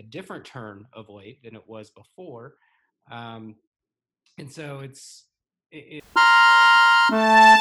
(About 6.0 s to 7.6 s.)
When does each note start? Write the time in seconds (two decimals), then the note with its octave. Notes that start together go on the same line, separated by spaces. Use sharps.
6.16 A#5 C6 F6
7.11 A3 A5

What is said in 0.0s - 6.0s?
different turn of late than it was before. Um, and so it's it,